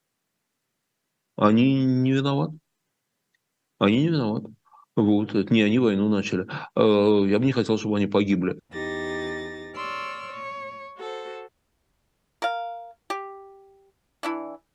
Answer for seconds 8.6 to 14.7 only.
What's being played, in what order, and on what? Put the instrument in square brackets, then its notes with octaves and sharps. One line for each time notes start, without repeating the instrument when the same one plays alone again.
[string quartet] E2 D#4 G4 A6 A#6
C#5 D5 C6 E6 F6
C#5
F#4 A4 C5
[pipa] A#4 F5
G4
E3 D4 E4